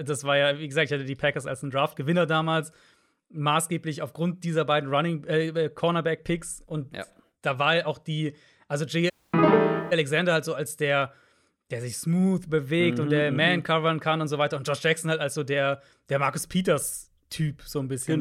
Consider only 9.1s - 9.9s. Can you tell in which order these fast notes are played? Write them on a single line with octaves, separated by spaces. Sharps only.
E3 G#4 D#4 G3 A3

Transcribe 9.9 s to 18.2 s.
Alexander halt so als der der sich smooth bewegt mhm, und der mhm. Man covern kann und so weiter. Und Josh Jackson halt als so der, der Marcus Peters-Typ, so ein bisschen.